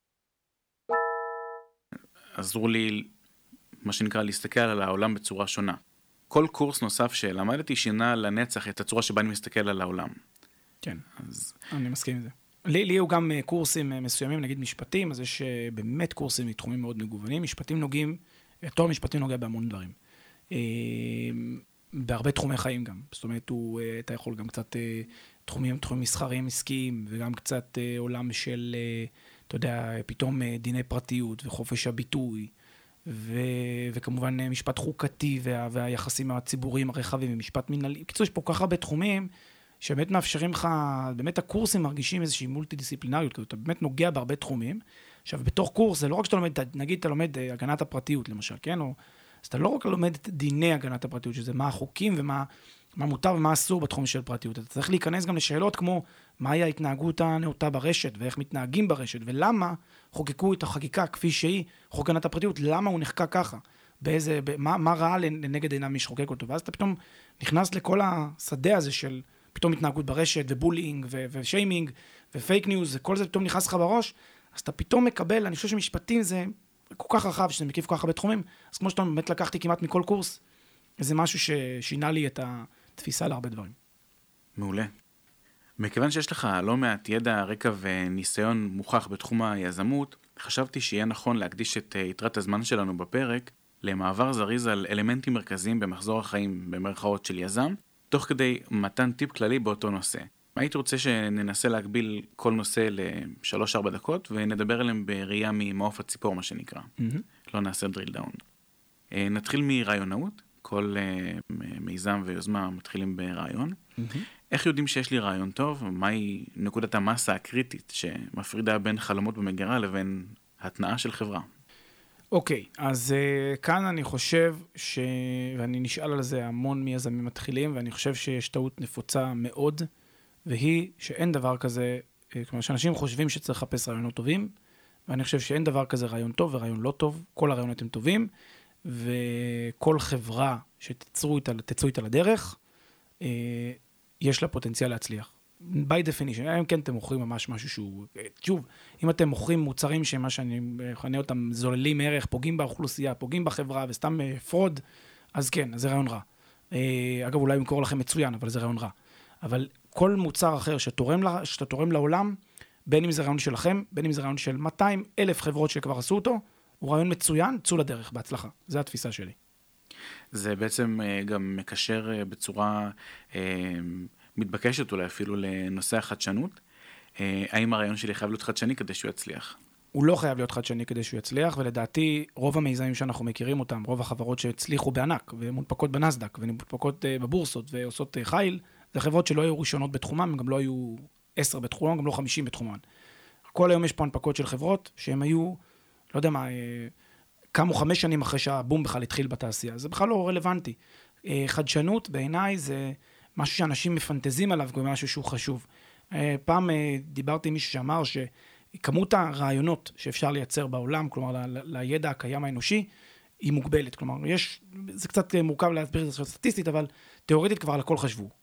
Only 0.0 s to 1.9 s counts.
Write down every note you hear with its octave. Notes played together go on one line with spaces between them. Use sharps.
A#4 E5 G#5 B5 E6 A6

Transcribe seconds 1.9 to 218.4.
עזרו לי, מה שנקרא, להסתכל על העולם בצורה שונה. כל קורס נוסף שלמדתי שינה לנצח את הצורה שבה אני מסתכל על העולם. כן, אז... אני מסכים עם זה. לי, לי היו גם אה, קורסים מסוימים, נגיד משפטים, אז יש באמת קורסים מתחומים מאוד מגוונים. משפטים נוגעים תואר משפטי נוגע בהמון דברים. אה, בהרבה תחומי חיים גם. זאת אומרת, הוא, אה, אתה יכול גם קצת אה, תחומים, תחומים מסחריים עסקיים, וגם קצת עולם של, אתה יודע, פתאום דיני פרטיות וחופש הביטוי, ו, וכמובן משפט חוקתי וה, והיחסים הציבוריים הרחבים ומשפט מנהלי. בקיצור, יש פה כל כך הרבה תחומים שבאמת מאפשרים לך, באמת הקורסים מרגישים איזושהי מולטי דיסציפלינריות, אתה באמת נוגע בהרבה תחומים. עכשיו, בתוך קורס זה לא רק שאתה לומד, נגיד אתה לומד אה, הגנת הפרטיות למשל, כן? או, אז אתה לא רק לומד את דיני הגנת הפרטיות, שזה מה החוקים ומה מה מותר ומה אסור בתחום של פרטיות. אתה צריך להיכנס גם לשאלות כמו, מהי ההתנהגות הנאותה ברשת, ואיך מתנהגים ברשת, ולמה חוקקו את החקיקה כפי שהיא, חוק הגנת הפרטיות, למה הוא נחקק ככה? באיזה, מה, מה ראה לנגד עיניו מי שחוקק אותו? ואז אתה פתאום נכנס לכל השדה הזה של פתאום התנהגות ברשת, ו bullying, ושיימינג, ופייק ניוז, וכל זה פתאום נכנס לך בראש, אז אתה פתאום מקבל, אני חושב שמשפטים זה כל כך רחב, שזה מקיף כל כך הרבה תחומים, אז כמו שאתה באמת לקחתי כמעט מכל קורס, זה משהו ששינה לי את התפיסה להרבה דברים. מעולה. מכיוון שיש לך לא מעט ידע, רקע וניסיון מוכח בתחום היזמות, חשבתי שיהיה נכון להקדיש את אה, יתרת הזמן שלנו בפרק למעבר זריז על אלמנטים מרכזיים במחזור החיים במרכאות של יזם, תוך כדי מתן טיפ כללי באותו נושא. הייתי רוצה שננסה להגביל כל נושא ל-3-4 דקות ונדבר עליהם בראייה ממעוף הציפור מה שנקרא. Mm-hmm. לא נעשה דריל דאון. אה, נתחיל מרעיונאות, כל uh, מיזם ויוזמה מתחילים ברעיון. Mm-hmm. איך יודעים שיש לי רעיון טוב? מהי נקודת המסה הקריטית שמפרידה בין חלומות במגירה לבין התנאה של חברה? אוקיי, okay, אז uh, כאן אני חושב ש... ואני נשאל על זה המון מיזמים מתחילים, ואני חושב שיש טעות נפוצה מאוד. והיא שאין דבר כזה, אה, כלומר שאנשים חושבים שצריך לחפש רעיונות טובים, ואני חושב שאין דבר כזה רעיון טוב ורעיון לא טוב, כל הרעיונות הם טובים, וכל חברה שתצאו איתה, איתה לדרך, אה, יש לה פוטנציאל להצליח. By definition, אם כן אתם מוכרים ממש משהו שהוא, שוב, אם אתם מוכרים מוצרים שמה שאני מכנה אותם זוללים ערך, פוגעים באוכלוסייה, פוגעים בחברה וסתם fraud, אז כן, זה רעיון רע. אגב, אולי ימכור לכם מצוין, אבל זה רעיון רע. אבל כל מוצר אחר שתורם, שאתה תורם לעולם, בין אם זה רעיון שלכם, בין אם זה רעיון של 200 אלף חברות שכבר עשו אותו, הוא רעיון מצוין, צאו לדרך, בהצלחה. זו התפיסה שלי. זה בעצם גם מקשר בצורה מתבקשת אולי אפילו לנושא החדשנות. האם הרעיון שלי חייב להיות חדשני כדי שהוא יצליח? הוא לא חייב להיות חדשני כדי שהוא יצליח, ולדעתי רוב המיזמים שאנחנו מכירים אותם, רוב החברות שהצליחו בענק, ומונפקות בנסדק, ומונפקות בבורסות ועושות חיל, זה חברות שלא היו ראשונות בתחומם, הם גם לא היו עשר בתחומם, גם לא חמישים בתחומן. כל היום יש פה הנפקות של חברות שהם היו, לא יודע מה, קמו חמש שנים אחרי שהבום בכלל התחיל בתעשייה, זה בכלל לא רלוונטי. חדשנות בעיניי זה משהו שאנשים מפנטזים עליו כמשהו שהוא חשוב. פעם דיברתי עם מישהו שאמר שכמות הרעיונות שאפשר לייצר בעולם, כלומר לידע הקיים האנושי, היא מוגבלת. כלומר, יש, זה קצת מורכב להסביר את זה סטטיסטית, אבל תיאורטית כבר על הכל חשבו.